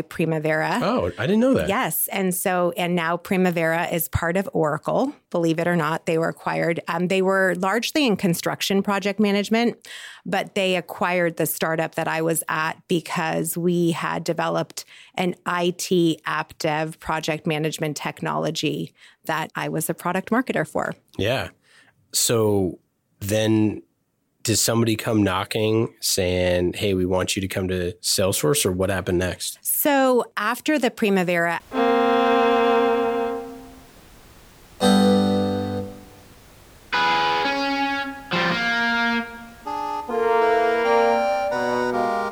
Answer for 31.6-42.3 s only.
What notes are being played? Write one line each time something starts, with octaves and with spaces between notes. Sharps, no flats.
A#3 C4
G2 B3 G4 A4
G#4 B4
C#4
F3 G3
A#3
D4 G#4
A#3 F4 A4
E4 B4
C4 D5 G5 F6
B2 B4 F#5 A#5
G#3 G4 A#4 F5